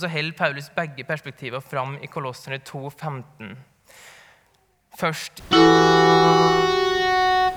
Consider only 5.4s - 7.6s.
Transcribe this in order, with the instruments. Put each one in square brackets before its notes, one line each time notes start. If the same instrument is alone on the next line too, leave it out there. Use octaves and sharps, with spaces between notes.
[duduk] E3 [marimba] E4 A4 [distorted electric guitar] F#4 [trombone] G4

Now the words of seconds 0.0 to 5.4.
så holder Paulus begge perspektiver fram i Kolosserne 2,15. Først